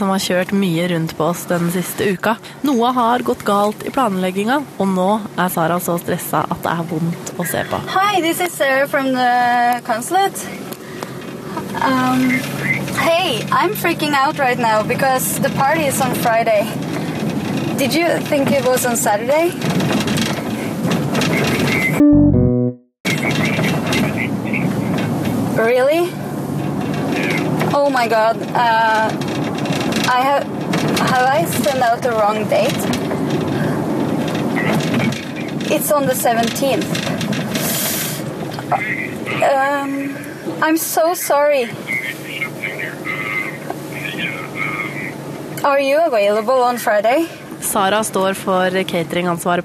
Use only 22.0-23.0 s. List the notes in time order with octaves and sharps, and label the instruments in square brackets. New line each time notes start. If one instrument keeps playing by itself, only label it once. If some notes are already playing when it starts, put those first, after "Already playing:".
Already playing: [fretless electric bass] D4
F#1
B2